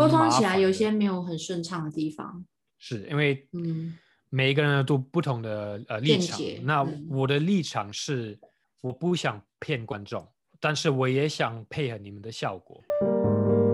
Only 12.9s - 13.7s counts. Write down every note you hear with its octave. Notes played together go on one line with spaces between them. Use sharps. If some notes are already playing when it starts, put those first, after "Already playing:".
Already playing: D5
G3 A#3
G#2
G3 A#3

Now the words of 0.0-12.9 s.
沟通起来有些没有很顺畅的地方，是因为嗯，每一个人都不同的呃立场。那我的立场是，我不想骗观众，但是我也想配合你们的效果。